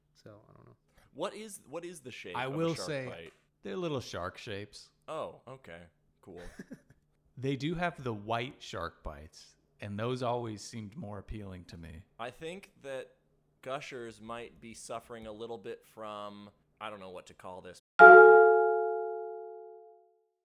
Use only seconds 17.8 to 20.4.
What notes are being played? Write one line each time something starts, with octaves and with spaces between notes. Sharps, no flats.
F#4 A4 F5 G#5 F6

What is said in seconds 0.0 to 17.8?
So I don't know. What is what is the shape? I of a will shark say bite? they're little shark shapes. Oh, okay, cool. They do have the white shark bites, and those always seemed more appealing to me. I think that Gushers might be suffering a little bit from I don't know what to call this,